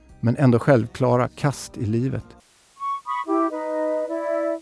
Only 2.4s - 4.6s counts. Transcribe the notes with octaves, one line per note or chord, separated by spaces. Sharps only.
C#6
B5 C#6 D#6
E4 G4
D#4 B4 D#5
E4 D5